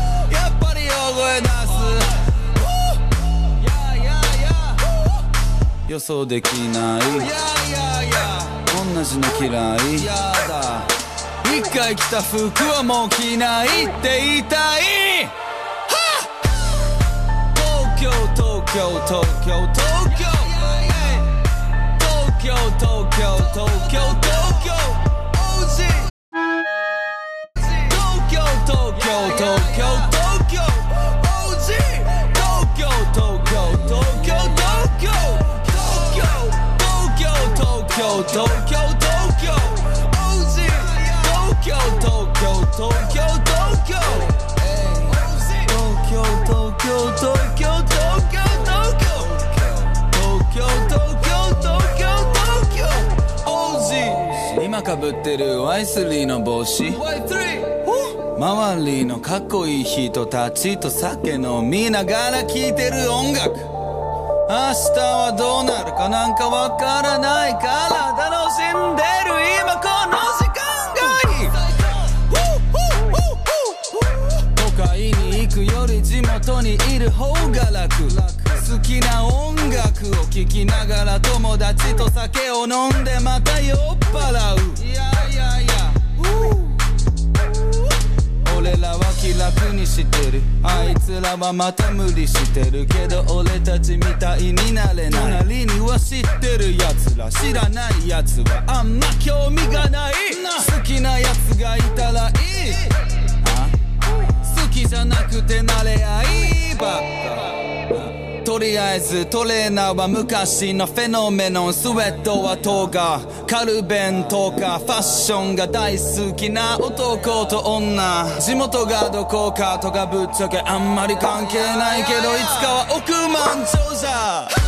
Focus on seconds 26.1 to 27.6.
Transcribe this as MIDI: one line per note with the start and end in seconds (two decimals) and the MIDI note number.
26.35 26.60 64
26.35 27.22 80
26.65 27.43 75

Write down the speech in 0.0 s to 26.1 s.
やっぱり大声出す。ややや予想できない。同じの嫌いや。だ一回着た服はもう着ないって言いたい。東京東京東京東京東京東京東京東京